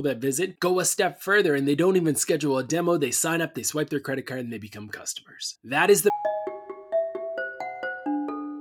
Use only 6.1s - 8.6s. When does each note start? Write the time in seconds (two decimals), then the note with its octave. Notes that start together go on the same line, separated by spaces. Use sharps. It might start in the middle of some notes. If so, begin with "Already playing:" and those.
Already playing: G#5
6.25 D#5
6.47 G4
6.70 G4
6.92 E5
7.15 G4
7.38 C5
7.60 F#5
7.83 C5
8.06 D4
8.28 A4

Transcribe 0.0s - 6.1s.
that visit go a step further and they don't even schedule a demo. They sign up, they swipe their credit card, and they become customers. That is the